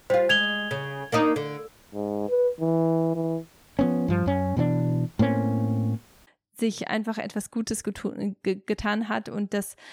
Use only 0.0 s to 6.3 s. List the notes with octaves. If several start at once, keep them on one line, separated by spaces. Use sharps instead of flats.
G3 F4 C5
G#3 G#6 F7 G7
C#3
A#3 D4 D#4
D3
G#2
B4
E3
E3
F3 B3 C#4
G2 F3
F#2 C#4
B2 E3 C4 D4
A2 A#3 C4 C#4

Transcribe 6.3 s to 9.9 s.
sich einfach etwas Gutes getun, getan hat und dass,